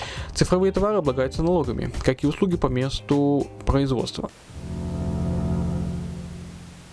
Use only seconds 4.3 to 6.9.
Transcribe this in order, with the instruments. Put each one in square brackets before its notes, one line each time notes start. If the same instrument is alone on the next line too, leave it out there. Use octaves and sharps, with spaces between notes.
[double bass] F1 D2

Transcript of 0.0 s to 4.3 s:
Цифровые товары облагаются налогами, как и услуги по месту производства.